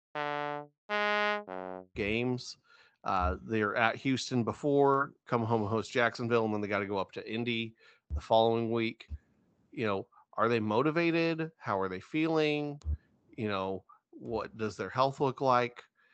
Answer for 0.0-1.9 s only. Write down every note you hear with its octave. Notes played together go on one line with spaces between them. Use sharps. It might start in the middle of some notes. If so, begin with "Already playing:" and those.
D3
G#3
F#2